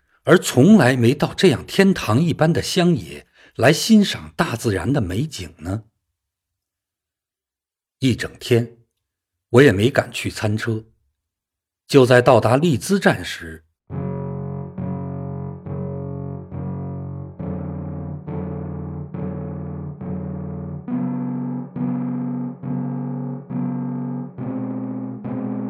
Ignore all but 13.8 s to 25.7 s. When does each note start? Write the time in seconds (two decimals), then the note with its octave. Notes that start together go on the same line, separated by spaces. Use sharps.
13.90 F#2 C#3 F#3
14.78 F#2 C#3 F#3
15.65 F#2 C#3 F#3
16.51 F#2 C#3 F#3
17.39 F2 D3 F#3
18.27 F2 D3 F#3
19.14 F2 D3 F#3
20.01 F2 D3 F#3
20.88 C#3 F#3 B3
21.76 C#3 F#3 B3
22.63 C#3 F#3 B3
23.50 C#3 F#3 B3
24.38 B2 G#3 C4
25.24 B2 G#3 C4